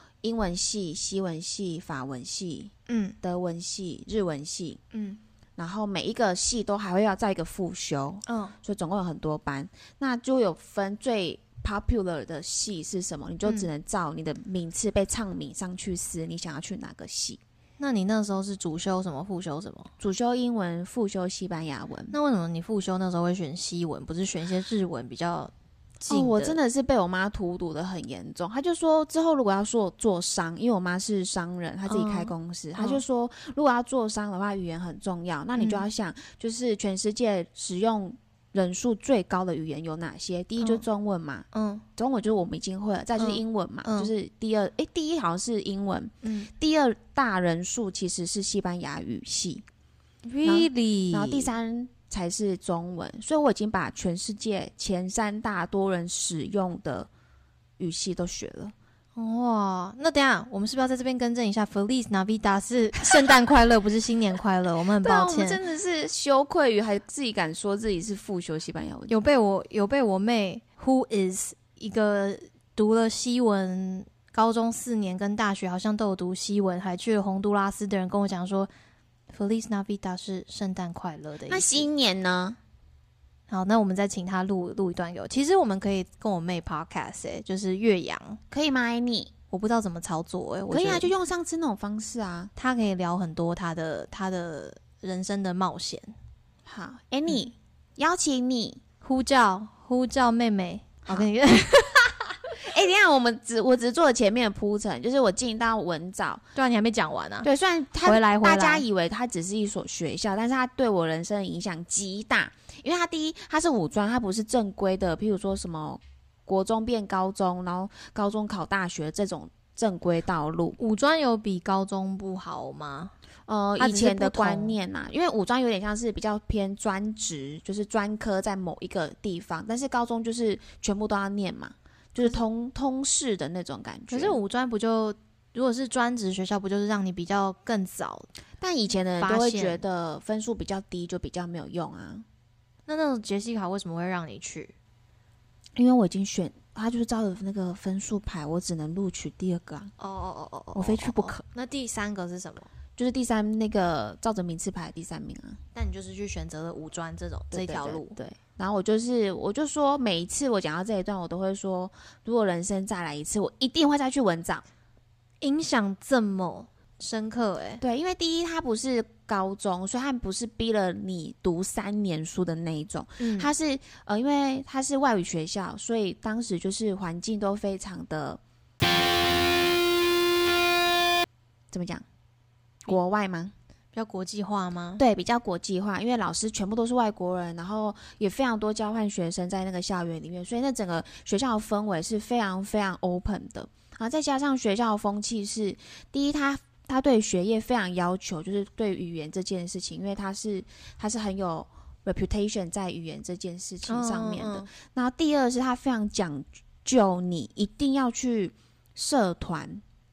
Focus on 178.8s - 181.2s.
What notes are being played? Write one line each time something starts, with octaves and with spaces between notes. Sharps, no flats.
F4 G5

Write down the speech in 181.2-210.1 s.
怎么讲，国外吗？比较国际化吗？对，比较国际化，因为老师全部都是外国人，然后也非常多交换学生在那个校园里面，所以那整个学校的氛围是非常非常 open 的。然后再加上学校的风气是，第一，他他对学业非常要求，就是对语言这件事情，因为他是他是很有 reputation 在语言这件事情上面的。嗯嗯然后第二是他非常讲究，你一定要去社团，